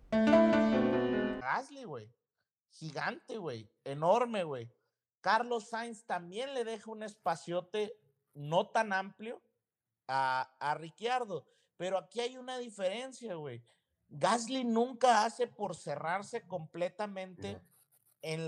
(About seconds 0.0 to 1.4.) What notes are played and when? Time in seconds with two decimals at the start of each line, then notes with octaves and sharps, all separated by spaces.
0.12 A3
0.27 D4
0.33 A3 E4
0.53 A3 D4
0.73 B2 C4
0.93 B2
1.13 G#3